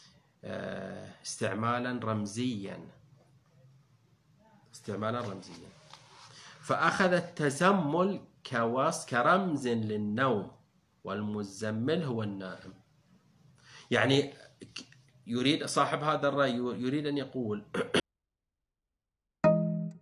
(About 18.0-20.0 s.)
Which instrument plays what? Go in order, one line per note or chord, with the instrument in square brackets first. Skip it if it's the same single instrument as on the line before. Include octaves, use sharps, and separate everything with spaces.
[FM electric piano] E3 G#3 [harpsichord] D#4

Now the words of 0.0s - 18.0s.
آه، استعمالا رمزيا. استعمالا رمزيا. فأخذ التزمل كوص كرمز للنوم والمزمل هو النائم. يعني يريد صاحب هذا الرأي يريد أن يقول